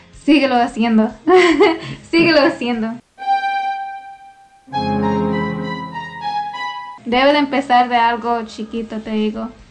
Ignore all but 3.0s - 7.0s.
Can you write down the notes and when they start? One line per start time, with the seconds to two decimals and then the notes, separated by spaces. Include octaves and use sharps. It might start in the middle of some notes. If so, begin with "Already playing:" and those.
3.21 G5
4.72 F2 C#3 E3 G#3 C4 G#5
5.03 A#5
5.33 B5
5.63 B5
5.94 A#5
6.23 G#5
6.54 B5